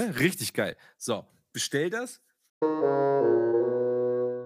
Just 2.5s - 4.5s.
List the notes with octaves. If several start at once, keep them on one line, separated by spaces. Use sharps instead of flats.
D#3
C#3
A#2
A#2
B2